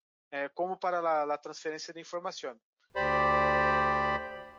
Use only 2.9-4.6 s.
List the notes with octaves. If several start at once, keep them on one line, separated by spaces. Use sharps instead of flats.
D2 G4 C5 D5 B5